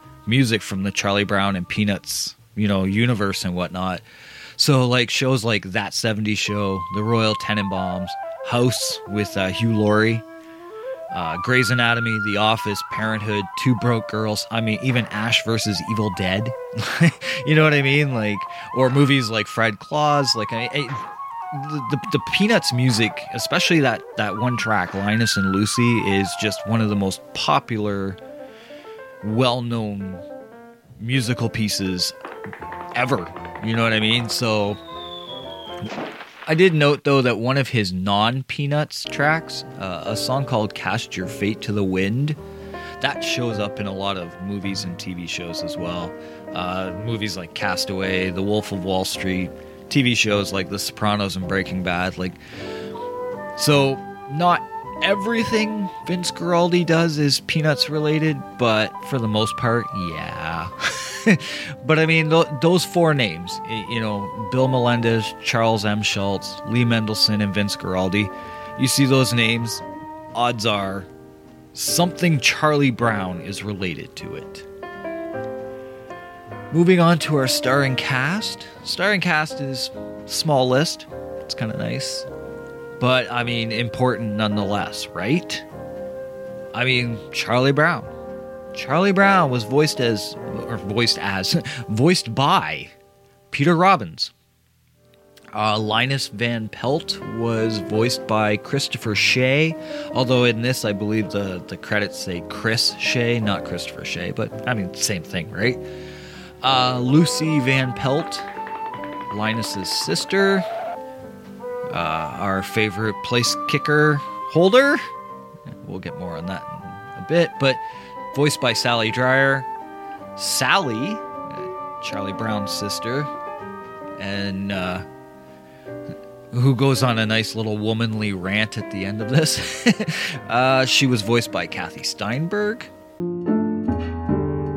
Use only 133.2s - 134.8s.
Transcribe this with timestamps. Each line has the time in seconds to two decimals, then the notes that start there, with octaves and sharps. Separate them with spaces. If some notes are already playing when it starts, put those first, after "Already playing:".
Already playing: F3 D4
133.46 A3 D4 A4
133.88 E2
134.29 D3 G3